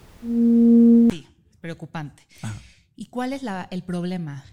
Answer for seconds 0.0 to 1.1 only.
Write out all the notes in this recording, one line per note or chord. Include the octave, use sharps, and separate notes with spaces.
A#3